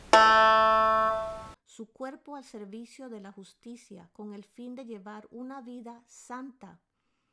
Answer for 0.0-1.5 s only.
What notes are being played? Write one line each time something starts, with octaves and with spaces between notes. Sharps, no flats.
A3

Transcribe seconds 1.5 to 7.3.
su cuerpo al servicio de la justicia con el fin de llevar una vida santa.